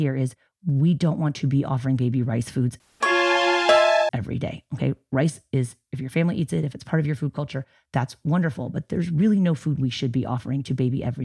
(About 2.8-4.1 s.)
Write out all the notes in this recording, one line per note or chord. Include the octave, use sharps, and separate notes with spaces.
F4 C#5 G#5 A5
D#5 E5